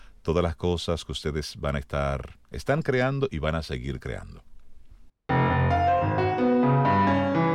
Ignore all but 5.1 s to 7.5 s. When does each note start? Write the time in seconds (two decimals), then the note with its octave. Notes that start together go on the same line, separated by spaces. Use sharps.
5.29 F1
5.50 F1
5.70 F5
5.87 C5
6.01 G#1
6.18 F#4
6.38 B3
6.63 C#3
6.85 G2
7.07 C#4
7.35 E3